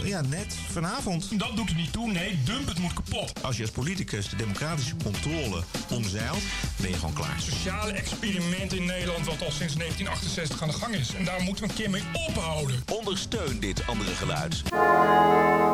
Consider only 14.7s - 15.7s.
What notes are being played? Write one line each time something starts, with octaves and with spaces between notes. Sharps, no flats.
E2 D3 G#3 F4
G#4
A4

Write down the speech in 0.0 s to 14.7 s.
Ja, net vanavond. Dat doet er niet toe. Nee, dump het moet kapot. Als je als politicus de democratische controle omzeilt, ben je gewoon klaar. Sociale experiment in Nederland wat al sinds 1968 aan de gang is. En daar moeten we een keer mee ophouden. Ondersteun dit andere geluid.